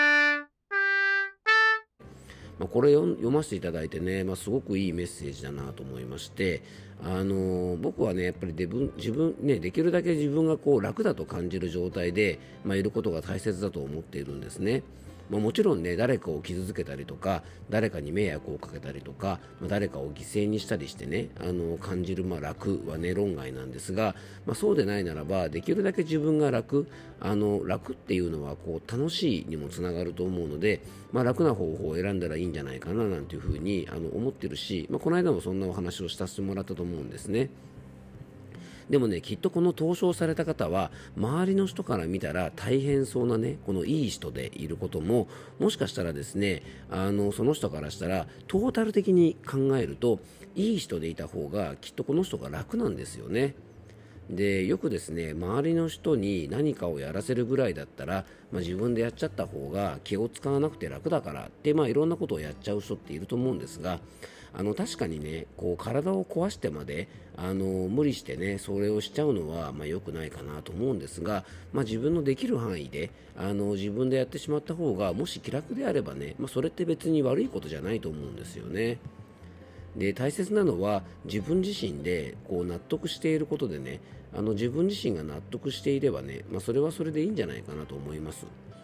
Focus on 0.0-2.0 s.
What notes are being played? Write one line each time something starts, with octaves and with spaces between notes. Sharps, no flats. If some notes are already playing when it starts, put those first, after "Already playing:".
Already playing: D4
G4
A4